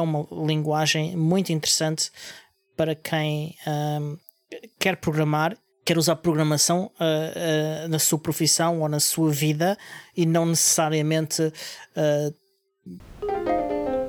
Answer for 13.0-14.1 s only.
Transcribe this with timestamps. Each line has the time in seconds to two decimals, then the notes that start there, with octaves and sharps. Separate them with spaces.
13.22 G#4
13.29 G4
13.34 F4
13.46 D#4 C5 F5
13.58 D4
13.69 D4 G#4
13.86 C4
13.93 C5